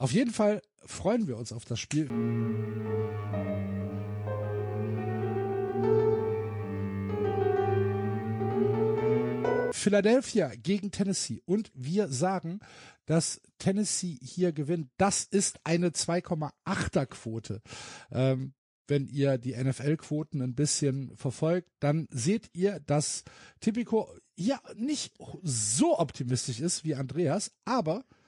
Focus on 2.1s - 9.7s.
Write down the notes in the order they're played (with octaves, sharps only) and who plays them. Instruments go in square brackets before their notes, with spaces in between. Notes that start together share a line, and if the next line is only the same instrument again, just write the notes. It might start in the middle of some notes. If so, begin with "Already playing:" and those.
Already playing: [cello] A#2 [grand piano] G#4
[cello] A2
[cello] G#2 [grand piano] A4
[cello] G2 [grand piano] D#5
[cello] G#2
[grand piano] C5
G#4
F#4
[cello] A2
[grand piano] F#4
G4
G4
F#4
[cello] A#2 [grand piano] G4
[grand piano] A4
A4
[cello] G#2 [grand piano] A4
[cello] G2
[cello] G#2 [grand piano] G#4
[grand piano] G4
F#4
[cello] G#2 [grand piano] G4
[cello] A2
[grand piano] G4
[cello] A#2 [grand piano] G#4
[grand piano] A4
[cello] B2 [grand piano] A4
[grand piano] B4